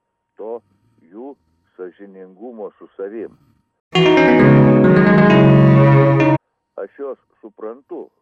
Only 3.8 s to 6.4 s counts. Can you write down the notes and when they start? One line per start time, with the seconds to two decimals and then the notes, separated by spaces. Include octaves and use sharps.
3.94 E3 F#4
4.06 D#4
4.17 C#4
4.28 B3
4.39 C#3 G#3
4.84 D#3 F#3
4.96 G#3
5.07 G#3
5.18 G#3
5.30 C#3 E4
6.20 D#4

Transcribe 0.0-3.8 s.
to jų sažiningumo su savim.